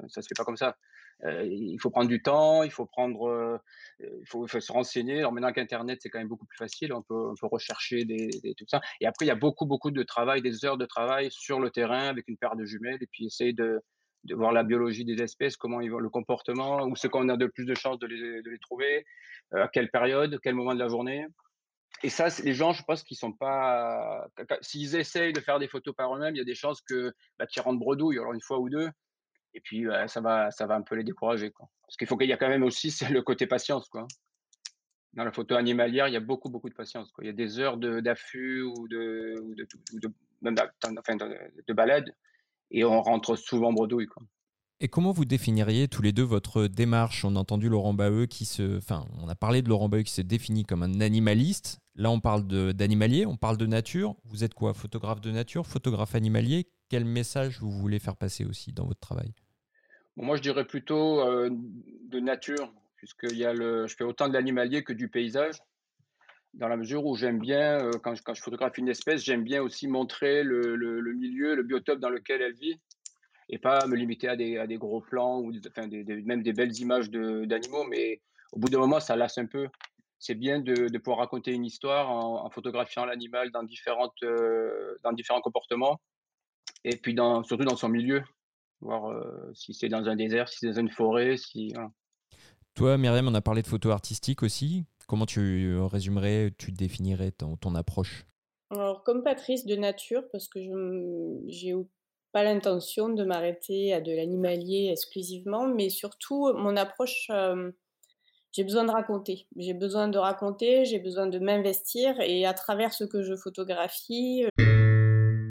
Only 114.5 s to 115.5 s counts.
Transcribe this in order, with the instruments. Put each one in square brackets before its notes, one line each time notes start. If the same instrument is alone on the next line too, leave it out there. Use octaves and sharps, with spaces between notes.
[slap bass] A2